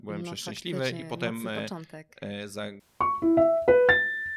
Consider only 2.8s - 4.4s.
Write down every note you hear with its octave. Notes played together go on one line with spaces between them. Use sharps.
C#6
E4
E5
B4
A6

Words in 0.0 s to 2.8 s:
Byłem no, przeszczęśliwy i potem e, e, za,